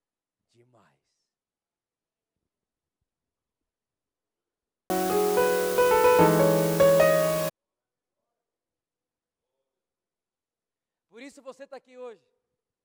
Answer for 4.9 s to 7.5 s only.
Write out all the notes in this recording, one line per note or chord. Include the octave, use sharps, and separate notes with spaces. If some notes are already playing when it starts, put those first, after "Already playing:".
Already playing: F#3 C#4 E4 F#4
G#4
B4
B4
A4
B4
E3 G#3 D#4 A4
C#5
C#5
D#5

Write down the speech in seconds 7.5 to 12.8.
Por isso você está aqui hoje.